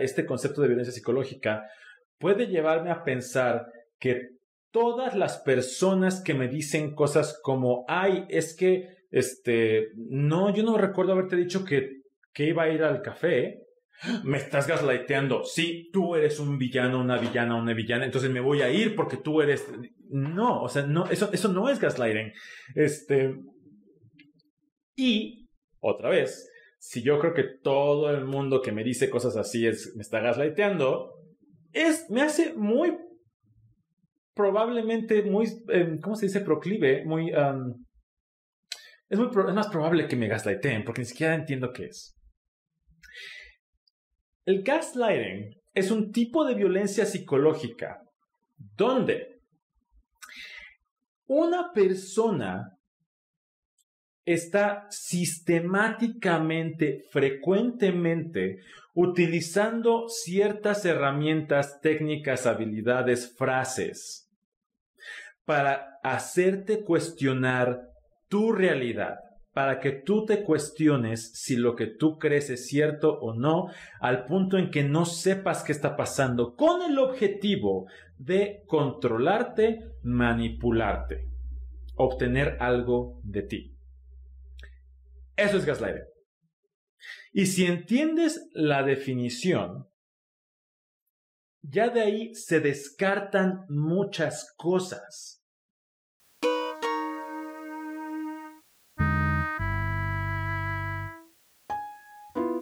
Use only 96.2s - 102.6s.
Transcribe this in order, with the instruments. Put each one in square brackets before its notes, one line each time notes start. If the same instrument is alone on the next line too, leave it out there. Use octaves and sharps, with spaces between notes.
[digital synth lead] D#4 [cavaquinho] B4 C#5
[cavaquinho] A#4 C#5 C#6
[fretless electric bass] E2 D3 G#3 [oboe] D#4
[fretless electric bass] G1 [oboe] E4
[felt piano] G#5
B3 E4 F4